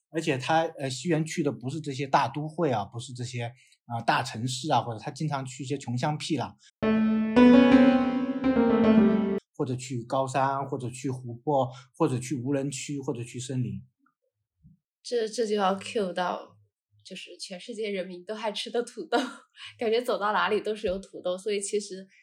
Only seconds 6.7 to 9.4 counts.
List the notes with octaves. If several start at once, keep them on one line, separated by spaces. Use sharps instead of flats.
A3
B3
C#4
C4
C4
A#3
A3
A3
G3